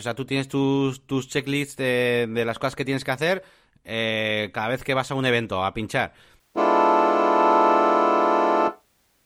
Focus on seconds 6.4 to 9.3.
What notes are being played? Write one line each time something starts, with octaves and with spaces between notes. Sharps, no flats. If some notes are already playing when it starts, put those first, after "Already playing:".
G#3 B3 D4 E4 F4 A4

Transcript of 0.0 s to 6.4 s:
O sea, tú tienes tus, tus checklists de, de las cosas que tienes que hacer eh, cada vez que vas a un evento a pinchar.